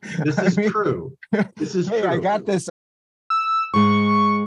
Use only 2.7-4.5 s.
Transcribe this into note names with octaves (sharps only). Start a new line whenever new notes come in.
E6
G#2 G#3 C#6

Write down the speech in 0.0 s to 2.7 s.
This is I mean, true. This is hey, true. I got this.